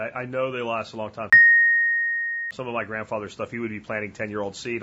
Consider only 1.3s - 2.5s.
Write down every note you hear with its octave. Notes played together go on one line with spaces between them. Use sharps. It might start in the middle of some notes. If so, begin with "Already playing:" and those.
A#6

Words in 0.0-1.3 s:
I, I know they last a long time.